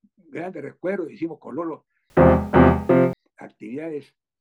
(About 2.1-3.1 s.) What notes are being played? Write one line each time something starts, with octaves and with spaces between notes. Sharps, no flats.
E1 E2 C3 F3
E1 E2 C3 F3
C3 F3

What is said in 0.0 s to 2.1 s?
grandes recuerdos, hicimos con Lolo